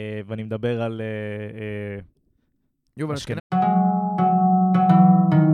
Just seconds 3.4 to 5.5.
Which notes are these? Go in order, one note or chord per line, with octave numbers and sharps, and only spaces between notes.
F#3
G#3
F#3
F#3
E3
D#3